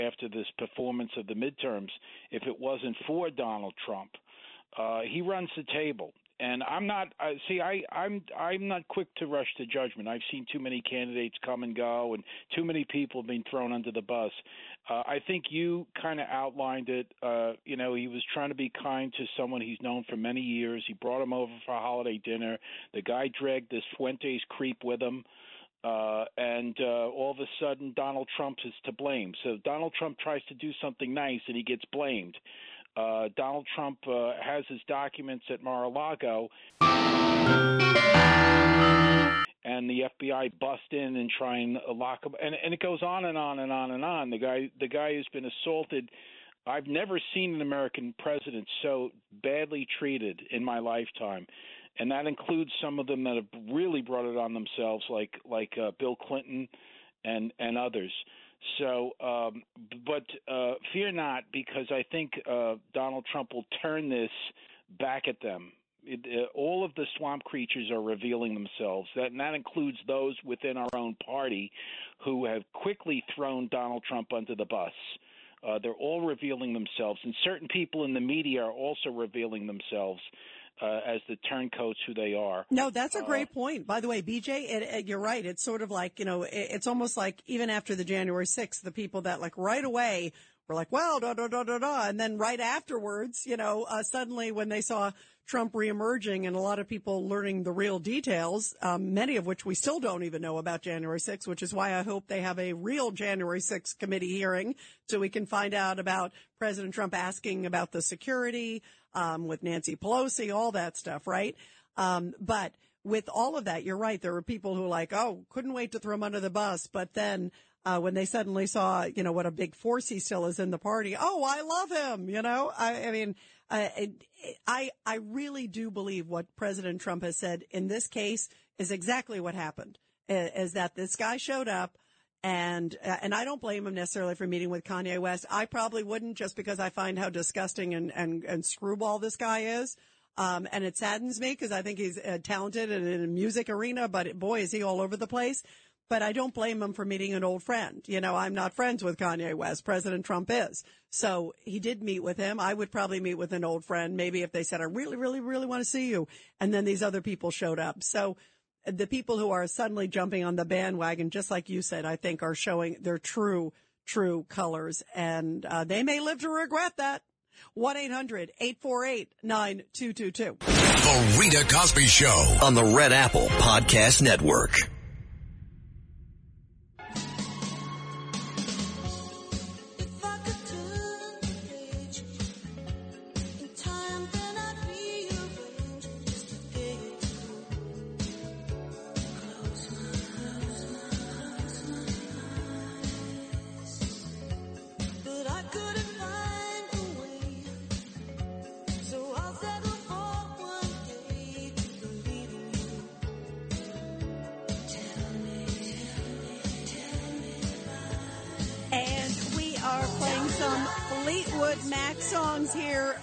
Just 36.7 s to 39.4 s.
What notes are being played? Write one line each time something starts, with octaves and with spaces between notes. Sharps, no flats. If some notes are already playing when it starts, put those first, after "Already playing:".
E2 C4 D6
C3 F6 G6
F#4 F6 D7
D5 D#5 C6 C7
E2 D#3 E3 D4 A6 F7 F#7
D#6 E6 A#6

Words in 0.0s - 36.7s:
after this performance of the midterms if it wasn't for Donald Trump. Uh, he runs the table, and I'm not. Uh, see, I, I'm I'm not quick to rush to judgment. I've seen too many candidates come and go, and too many people being thrown under the bus. Uh, I think you kind of outlined it. Uh, you know, he was trying to be kind to someone he's known for many years. He brought him over for a holiday dinner. The guy dragged this Fuentes creep with him. Uh, and uh, all of a sudden, Donald Trump is to blame. So Donald Trump tries to do something nice, and he gets blamed. Uh, Donald Trump uh, has his documents at Mar-a-Lago,